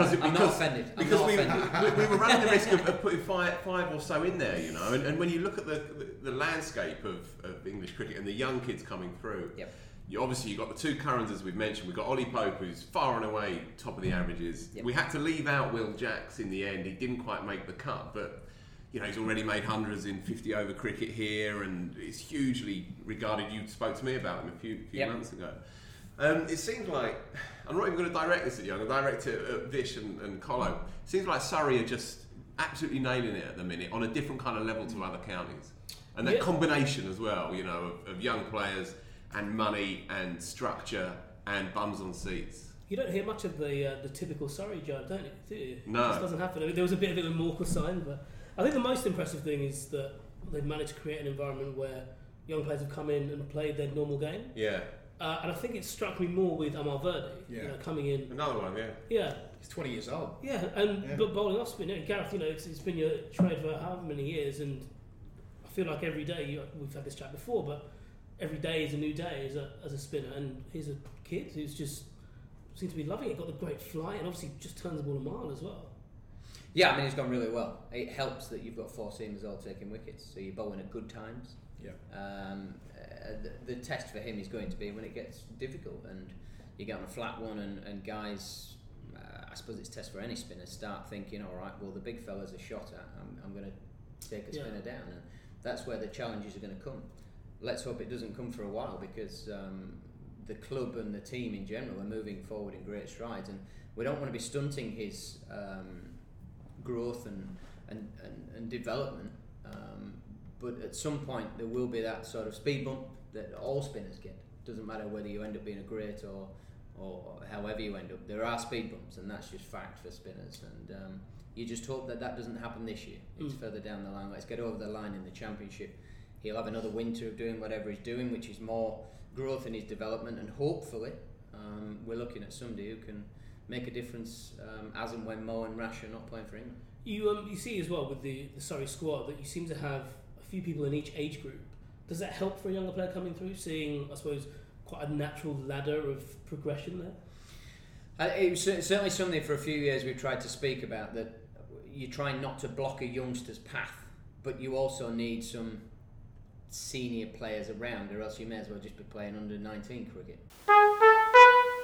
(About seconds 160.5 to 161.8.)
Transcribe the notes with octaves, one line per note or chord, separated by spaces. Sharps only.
G#4
A4
B4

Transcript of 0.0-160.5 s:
I'm not because, offended. I'm because not we, offended. we, we were running the risk of, of putting five, five or so in there, you know. And, and when you look at the, the, the landscape of, of English cricket and the young kids coming through, Yep. You obviously you've got the two Currans as we've mentioned. We've got Ollie Pope, who's far and away top of the averages. Yep. We had to leave out Will Jacks in the end. He didn't quite make the cut, but you know he's already made hundreds in 50 over cricket here, and is hugely regarded. You spoke to me about him a few few Yep. months ago. Um, it seems like I'm not even going to direct this at you. I'm going to direct it at Vish and, and Colo. It seems like Surrey are just absolutely nailing it at the minute on a different kind of level to other counties, and that Yeah. combination as well, you know, of, of young players and money and structure and bums on seats. You don't hear much of the uh, the typical Surrey job, don't you? Do you? No. It just doesn't happen. I mean, there was a bit of it with Morkel sign, but I think the most impressive thing is that they've managed to create an environment where young players have come in and played their normal game. Yeah, Uh, and I think it struck me more with Amar Virdi, you Yeah. know, coming in. another one. Yeah, Yeah, He's 20 years old. yeah, and Yeah. but bowling off spin. Yeah, Gareth, you know, it's, it's been your trade for however many years, and I feel like every day you, we've had this chat before, but every day is a new day as a as a spinner, and he's a kid who's just seems to be loving it. Got the great flight, and obviously just turns the ball a mile as well. Yeah, I mean, he's gone really well. It helps that you've got four seamers all taking wickets, so you're bowling at good times. Yeah. Um, uh, the, the test for him is going to be when it gets difficult and you get on a flat one and, and guys, uh, I suppose it's a test for any spinner, start thinking, all right, well, the big fella's a shot at, I'm, I'm going to take a Yeah. spinner down. And that's where the challenges are going to come. Let's hope it doesn't come for a while because um, the club and the team in general are moving forward in great strides, and we don't want to be stunting his um, growth and and, and, and development. Um, but at some point, there will be that sort of speed bump that all spinners get. Doesn't matter whether you end up being a great or or however you end up. There are speed bumps, and that's just fact for spinners. And um, you just hope that that doesn't happen this year. It's Mm. further down the line. Let's get over the line in the championship. He'll have another winter of doing whatever he's doing, which is more growth in his development, and hopefully, um, we're looking at somebody who can make a difference um, as and when Mo and Rash are not playing for England. You um, you see as well with the, the Surrey squad that you seem to have a few people in each age group. Does that help for a younger player coming through, seeing I suppose quite a natural ladder of progression there? Uh, it was certainly something for a few years we've tried to speak about that you're trying not to block a youngster's path, but you also need some senior players around, or else you may as well just be playing under 19 cricket.